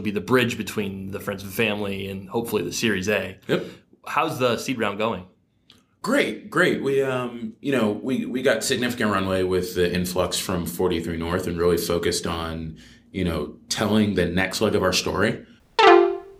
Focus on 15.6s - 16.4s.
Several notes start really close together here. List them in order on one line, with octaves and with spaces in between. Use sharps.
A4 G4 F4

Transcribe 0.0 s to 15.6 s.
be the bridge between the friends and family and hopefully the Series A. Yep. How's the seed round going? Great, great. We, um, you know, we, we got significant runway with the influx from 43 North and really focused on, you know, telling the next leg of our story.